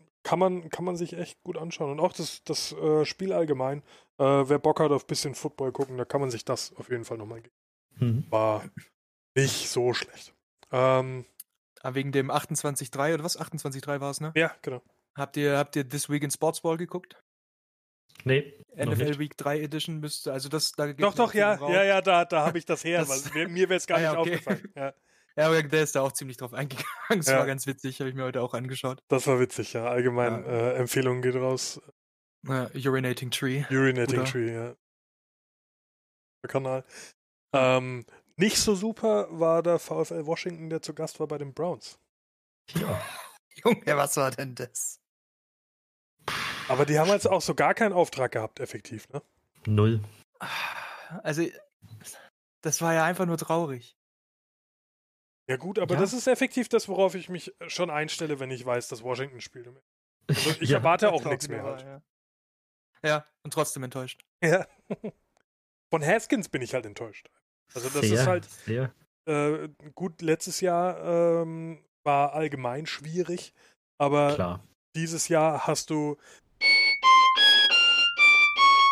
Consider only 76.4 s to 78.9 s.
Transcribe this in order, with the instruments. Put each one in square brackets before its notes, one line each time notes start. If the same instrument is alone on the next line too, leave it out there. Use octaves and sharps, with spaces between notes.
[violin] C#7
C6
G#6
F6
D6
C#6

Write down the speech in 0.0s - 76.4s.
kann man, kann man sich echt gut anschauen. Und auch das, das äh, Spiel allgemein. Äh, wer Bock hat auf bisschen Football gucken, da kann man sich das auf jeden Fall nochmal geben. Mhm. War nicht so schlecht. Ähm, Ah, Wegen dem 28-3 oder was? 28-3 war es, ne? ja, genau. Habt ihr, habt ihr This Week in Sportsball geguckt? Nee, noch NFL nicht. Week 3 Edition müsste, also das, da geht Doch, doch, ja, ja, ja, da, da habe ich das her. Das- weil mir mir wäre es gar Ah, nicht okay. aufgefallen. Ja, Ja, der ist da auch ziemlich drauf eingegangen. Das Ja. war ganz witzig, habe ich mir heute auch angeschaut. das war witzig, ja. Allgemein Ja. Äh, Empfehlungen geht raus. Uh, Urinating Tree. Urinating Guter. Tree, ja. Der Kanal. Ähm, nicht so super war der VfL Washington, der zu Gast war bei den Browns. Ja. Junge, was war denn das? Aber die haben jetzt auch so gar keinen Auftrag gehabt, effektiv, ne? Null. Also, das war ja einfach nur traurig. Ja gut, aber Ja. das ist effektiv das, worauf ich mich schon einstelle, wenn ich weiß, dass Washington spielt. Also ich Ja. erwarte auch nichts mehr halt. Ja. ja, und trotzdem enttäuscht. Ja. Von Haskins bin ich halt enttäuscht. Also das sehr, ist halt Sehr. äh, gut, letztes Jahr ähm, war allgemein schwierig, aber Klar. dieses Jahr hast du